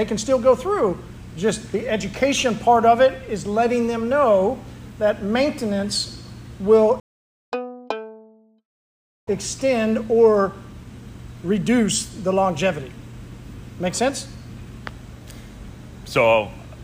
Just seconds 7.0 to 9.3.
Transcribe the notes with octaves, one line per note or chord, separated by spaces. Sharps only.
B3
A3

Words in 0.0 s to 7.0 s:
can still go through. Just the education part of it is letting them know that maintenance will